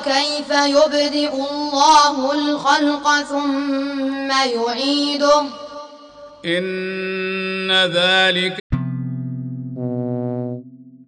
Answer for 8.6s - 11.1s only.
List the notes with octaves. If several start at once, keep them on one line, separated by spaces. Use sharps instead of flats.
C3 F3 B3
B2